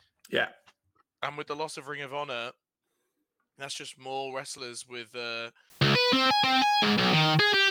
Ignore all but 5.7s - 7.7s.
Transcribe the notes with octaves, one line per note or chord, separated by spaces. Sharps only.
C#2
B4
C4
G#5
C4
G#5
G#2
B1
D#3
G#4
G4